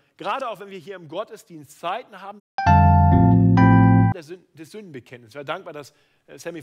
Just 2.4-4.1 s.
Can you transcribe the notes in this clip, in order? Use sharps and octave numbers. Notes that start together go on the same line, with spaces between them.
G5
F2 D3 G3 F5 A5
A1 A2 F3 C4
A1 A2 F3 C4 G5 B5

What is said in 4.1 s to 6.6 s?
des Sündenbekenntnisses. Ich wäre dankbar, dass äh, Sammy